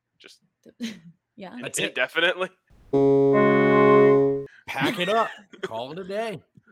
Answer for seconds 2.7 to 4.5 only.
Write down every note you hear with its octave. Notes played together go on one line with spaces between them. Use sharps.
C#3
G#3 F#4 C6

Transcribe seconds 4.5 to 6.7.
Pack it up. Call it a day.